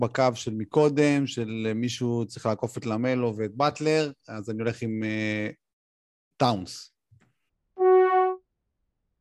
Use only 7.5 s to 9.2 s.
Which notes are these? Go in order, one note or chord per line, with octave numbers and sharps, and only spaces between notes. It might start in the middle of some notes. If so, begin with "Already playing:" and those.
F#4